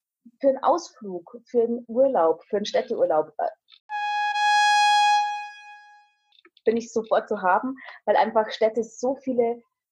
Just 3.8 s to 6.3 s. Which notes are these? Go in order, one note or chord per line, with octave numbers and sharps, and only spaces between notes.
G#5
G#5